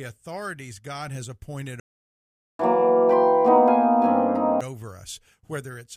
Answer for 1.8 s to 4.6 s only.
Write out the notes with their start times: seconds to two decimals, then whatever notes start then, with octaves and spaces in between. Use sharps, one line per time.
2.59 E3 F#3 A#3
3.09 G5 B5 C6
3.45 A#3 B3 D#4
3.67 F5 G#5
4.02 G2 C4 G#5
4.35 D#4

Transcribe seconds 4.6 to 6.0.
over us, whether it's